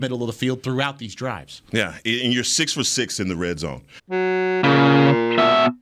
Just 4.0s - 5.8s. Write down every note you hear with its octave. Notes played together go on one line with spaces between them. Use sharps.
F#3
A#2 C#3
B2 E5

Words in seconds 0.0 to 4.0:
middle of the field throughout these drives. Yeah, and you're six for six in the red zone.